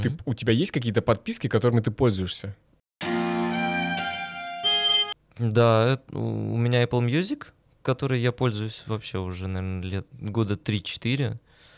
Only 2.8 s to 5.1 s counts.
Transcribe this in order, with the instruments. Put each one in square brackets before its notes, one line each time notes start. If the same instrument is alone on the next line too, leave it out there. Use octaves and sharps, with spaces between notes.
[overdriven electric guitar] F2 [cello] A#3 F4
[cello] G5
[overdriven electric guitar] F5
[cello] G#4 [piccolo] G7